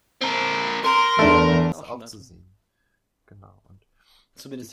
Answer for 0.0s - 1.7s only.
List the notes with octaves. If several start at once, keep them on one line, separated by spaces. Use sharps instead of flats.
C4 A#4
A#4 A#5 C6
E2 A3 D4